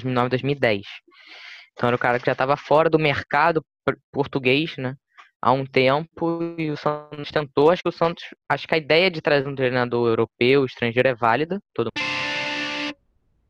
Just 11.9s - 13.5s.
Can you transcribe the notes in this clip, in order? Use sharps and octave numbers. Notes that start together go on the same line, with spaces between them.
D4 C5